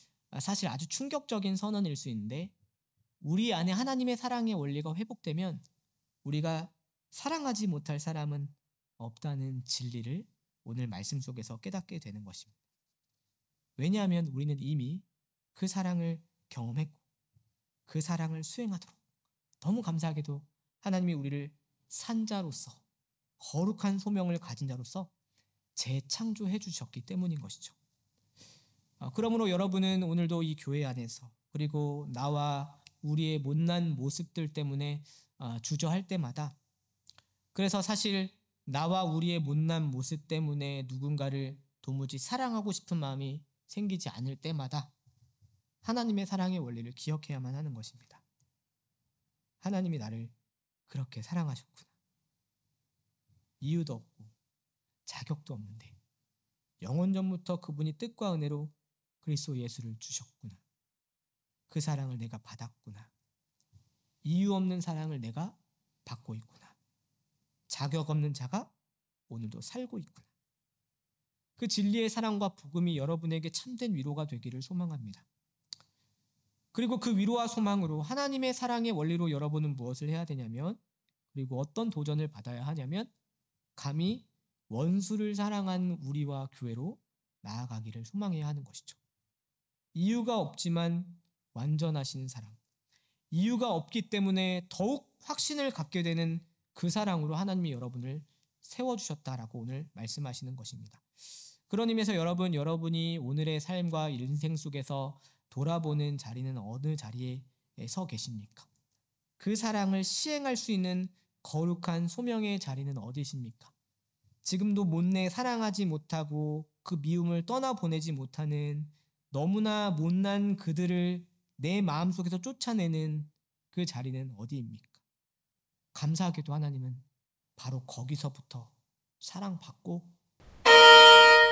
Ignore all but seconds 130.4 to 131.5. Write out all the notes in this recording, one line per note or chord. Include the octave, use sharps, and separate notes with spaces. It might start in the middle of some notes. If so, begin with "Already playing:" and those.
A#4 D#5